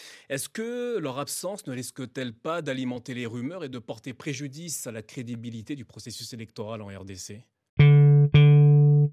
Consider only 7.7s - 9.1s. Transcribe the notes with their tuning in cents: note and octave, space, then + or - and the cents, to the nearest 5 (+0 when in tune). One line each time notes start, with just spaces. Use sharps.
D3 -25
D3 -5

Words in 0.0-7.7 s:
Est-ce que leur absence ne risque-t-elle pas d'alimenter les rumeurs et de porter préjudice à la crédibilité du processus électoral en RDC